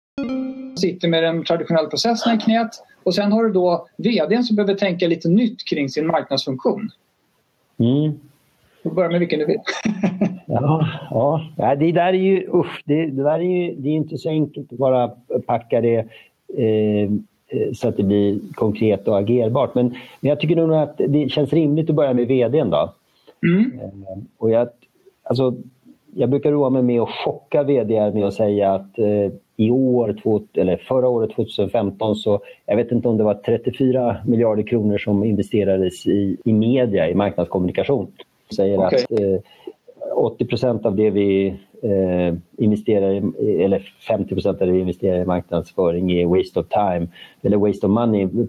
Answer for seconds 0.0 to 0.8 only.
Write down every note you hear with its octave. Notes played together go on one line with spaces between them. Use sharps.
C#4
A#3
C4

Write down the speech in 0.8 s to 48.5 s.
sitter med de traditionella processerna i knät och sen har du då VD som behöver tänka lite nytt kring sin marknadsfunktion. Mm. Vi börjar med vilken du vill. ja, ja, det där är ju, usch, det, det där är ju det är inte så enkelt att bara packa det eh, eh, så att det blir konkret och agerbart. Men, men jag tycker nog att det känns rimligt att börja med vdn. Då. Mm. Eh, och jag, alltså, jag brukar roa mig med att chocka vd med att säga att eh, i år, två, eller förra året 2015, så jag vet inte om det var 34 miljarder kronor som investerades i, i media, i marknadskommunikation. Säger okay. att eh, 80 procent av det vi eh, investerar i, eller 50 procent av det vi investerar i marknadsföring är waste of time eller waste of money.